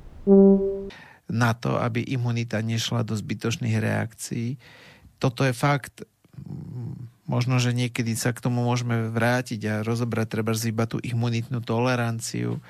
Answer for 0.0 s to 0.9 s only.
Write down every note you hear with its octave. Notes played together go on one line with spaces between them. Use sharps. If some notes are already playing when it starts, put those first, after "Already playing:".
G3